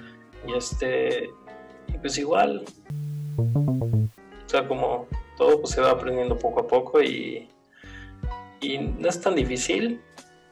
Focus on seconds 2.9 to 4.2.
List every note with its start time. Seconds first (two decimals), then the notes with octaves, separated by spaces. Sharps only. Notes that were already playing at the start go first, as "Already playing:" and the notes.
Already playing: D3
3.38 A#2
3.55 D3
3.68 C3
3.81 A#2
3.93 A2